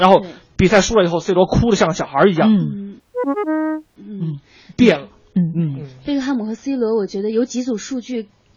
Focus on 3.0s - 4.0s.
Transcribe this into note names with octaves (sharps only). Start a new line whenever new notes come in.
B4
C#4
G#4
D#4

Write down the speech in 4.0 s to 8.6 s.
嗯，变了，嗯。嗯，贝克汉姆和 C 罗，我觉得有几组数据。